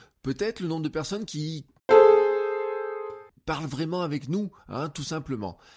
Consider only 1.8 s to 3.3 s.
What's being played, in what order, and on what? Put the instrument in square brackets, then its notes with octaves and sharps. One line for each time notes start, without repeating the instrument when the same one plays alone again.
[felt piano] G#4 A4 C5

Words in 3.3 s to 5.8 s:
parle vraiment avec nous, hein, tout simplement.